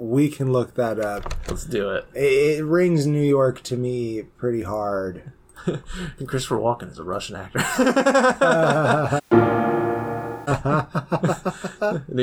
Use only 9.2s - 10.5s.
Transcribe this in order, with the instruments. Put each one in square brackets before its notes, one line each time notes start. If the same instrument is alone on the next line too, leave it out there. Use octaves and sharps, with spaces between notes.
[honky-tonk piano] A1 D2 A#2 F4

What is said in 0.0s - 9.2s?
We can look that up. Let's do it. It, it rings New York to me pretty hard. And Christopher Walken is a Russian actor.